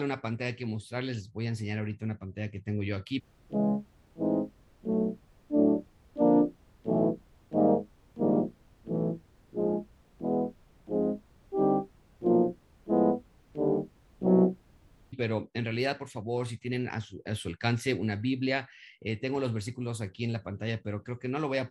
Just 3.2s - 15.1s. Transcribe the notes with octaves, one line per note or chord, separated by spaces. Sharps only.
C#3 E3 G#3
A2 E3 G#3 C4 D#4
B1 A2 F#3 A3
A2 F#3 A3 D4
F2 D3 F3 A#3 D4
B1 A2 E3
G#2 D#3 G3 A#3 D#4
A#1 G#2 D#3 G3 A#3
B1 A2 E3
A#1 G#2 F3 G#3
E2 B2 G#3 B3
G#2 F3 G#3 C4
D3 G3 C4 D#4 G4
B1 A#2 F3 A#3
A2 F3 G#3 B3 E4
D#2 D3 G3
C2 B2 F#3